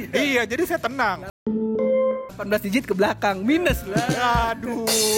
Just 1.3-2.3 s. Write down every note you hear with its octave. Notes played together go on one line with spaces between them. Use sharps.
A3
C5